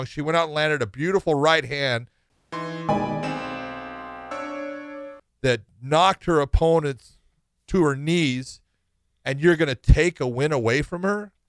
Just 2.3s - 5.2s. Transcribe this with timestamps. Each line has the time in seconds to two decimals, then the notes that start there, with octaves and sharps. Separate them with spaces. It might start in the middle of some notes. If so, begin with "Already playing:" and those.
2.52 E3 D#4 C6
2.89 B2 D#3 G#3 D5 G#5 B5
3.23 B1 C4 E7
4.31 D4 C#5 E6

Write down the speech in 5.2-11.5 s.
that knocked her opponents to her knees, and you're going to take a win away from her?